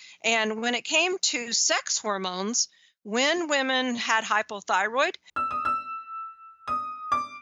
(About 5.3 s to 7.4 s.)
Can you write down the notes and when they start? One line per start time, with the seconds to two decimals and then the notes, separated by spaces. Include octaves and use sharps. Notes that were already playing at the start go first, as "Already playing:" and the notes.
5.36 E6
5.51 D#6
5.65 E6
6.68 D#6
7.12 D6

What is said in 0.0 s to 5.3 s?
And when it came to sex hormones, when women had hypothyroid,